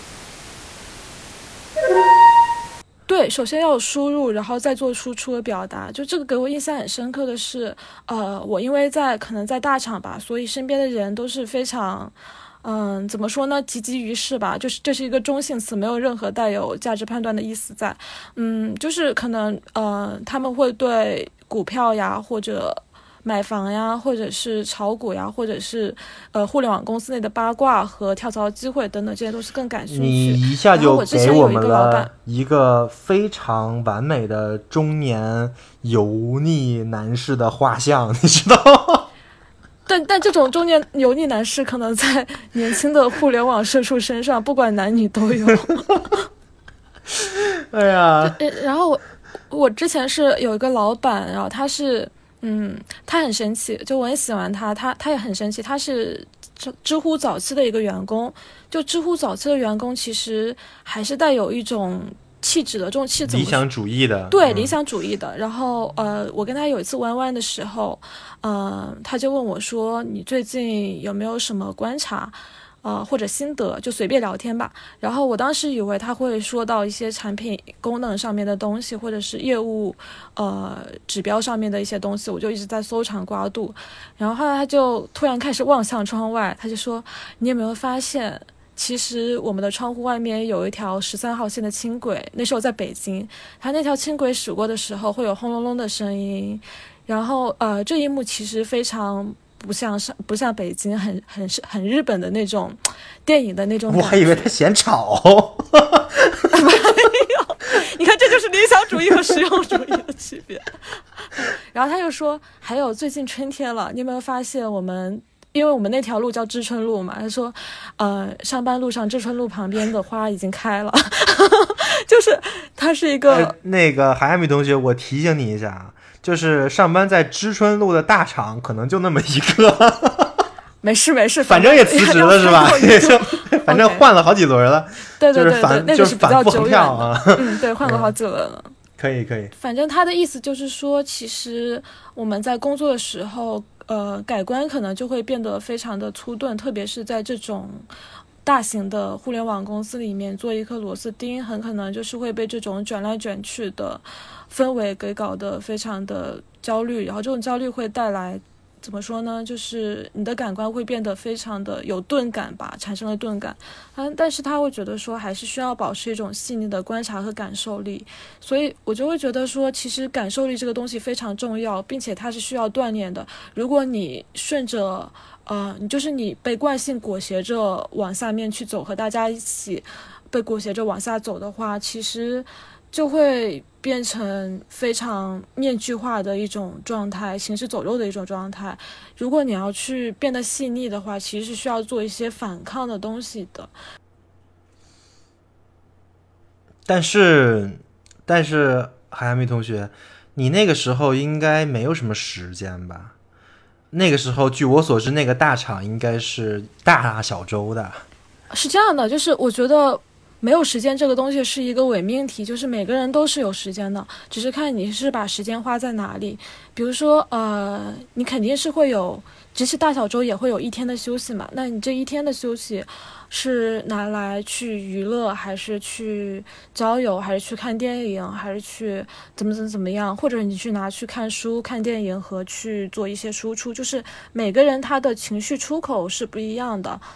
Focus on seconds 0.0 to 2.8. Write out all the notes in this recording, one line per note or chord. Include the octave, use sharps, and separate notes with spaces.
D#5
C5
F#4
A#5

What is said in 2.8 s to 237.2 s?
对，首先要有输入，然后再做输出的表达。就这个给我印象很深刻的是，呃，我因为在可能在大厂吧，所以身边的人都是非常，嗯，怎么说呢，汲汲于事吧，就是这是一个中性词，没有任何带有价值判断的意思在。嗯，就是可能呃，他们会对股票呀或者。买房呀，或者是炒股呀，或者是呃互联网公司内的八卦和跳槽机会等等，这些都是更感兴趣。你一下就给我们了一个非常完美的中年油腻男士的画像，你知道？但但这种中年油腻男士，可能在年轻的互联网社畜身上，不管男女都有。哎呀，然后我我之前是有一个老板，然后他是。嗯，他很神奇，就我很喜欢他，他他也很神奇，他是知知乎早期的一个员工，就知乎早期的员工其实还是带有一种气质的，这种气质理想主义的，对理想主义的。然后呃，我跟他有一次弯弯的时候，嗯，他就问我说：“你最近有没有什么观察？”呃，或者心得就随便聊天吧。然后我当时以为他会说到一些产品功能上面的东西，或者是业务呃指标上面的一些东西，我就一直在搜肠刮肚。然后后来他就突然开始望向窗外，他就说：“你有没有发现，其实我们的窗户外面有一条十三号线的轻轨？那时候在北京，他那条轻轨驶过的时候会有轰隆隆的声音。然后呃，这一幕其实非常。”不像上不像北京很很很日本的那种电影的那种，我还以为他嫌吵，没有，你看这就是理想主义和实用主义的区别。然后他又说，还有最近春天了，你有没有发现我们，因为我们那条路叫知春路嘛？他说，呃，上班路上知春路旁边的花已经开了，就是它是一个那个海米同学，我提醒你一下啊。就是上班在知春路的大厂，可能就那么一个。没 事没事， 反正也辞职了是吧？也就反正换了好几轮了。对对对对，那就是比较久远啊。嗯，对，换了好几轮了。可以可以。反正他的意思就是说，其实我们在工作的时候，呃，改观可能就会变得非常的粗钝，特别是在这种大型的互联网公司里面，做一颗螺丝钉，很可能就是会被这种卷来卷去的。氛围给搞得非常的焦虑，然后这种焦虑会带来怎么说呢？就是你的感官会变得非常的有钝感吧，产生了钝感。嗯，但是他会觉得说，还是需要保持一种细腻的观察和感受力。所以我就会觉得说，其实感受力这个东西非常重要，并且它是需要锻炼的。如果你顺着，呃，你就是你被惯性裹挟着往下面去走，和大家一起被裹挟着往下走的话，其实就会。变成非常面具化的一种状态，行尸走肉的一种状态。如果你要去变得细腻的话，其实是需要做一些反抗的东西的。但是，但是海亚米同学，你那个时候应该没有什么时间吧？那个时候，据我所知，那个大厂应该是大小周的。是这样的，就是我觉得。没有时间这个东西是一个伪命题，就是每个人都是有时间的，只是看你是把时间花在哪里。比如说，呃，你肯定是会有，即使大小周也会有一天的休息嘛。那你这一天的休息，是拿来去娱乐，还是去交友，还是去看电影，还是去怎么怎么怎么样？或者你去拿去看书、看电影和去做一些输出，就是每个人他的情绪出口是不一样的。